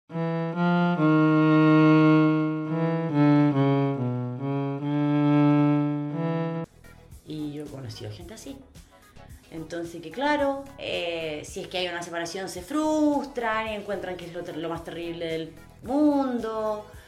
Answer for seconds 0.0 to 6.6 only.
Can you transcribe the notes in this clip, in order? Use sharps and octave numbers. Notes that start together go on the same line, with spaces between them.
E3
F3
D#3
E3
D3
C#3
B2
C#3
D3
E3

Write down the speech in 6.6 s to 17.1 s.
Y yo he conocido gente así. Entonces, que claro, eh, si es que hay una separación se frustran y encuentran que es lo, más terrible del mundo.